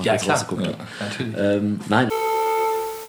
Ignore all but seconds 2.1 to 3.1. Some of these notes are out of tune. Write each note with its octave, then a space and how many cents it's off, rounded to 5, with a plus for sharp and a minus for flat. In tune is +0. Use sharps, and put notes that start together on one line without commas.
A4 +15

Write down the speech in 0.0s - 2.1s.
Ja, klar. rausgeguckt Ja, habt. natürlich. Ähm, nein,